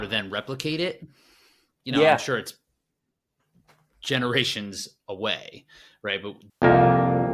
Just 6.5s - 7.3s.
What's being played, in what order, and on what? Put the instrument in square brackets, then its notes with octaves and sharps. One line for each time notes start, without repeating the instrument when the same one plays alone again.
[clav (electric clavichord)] C2 F2 A#3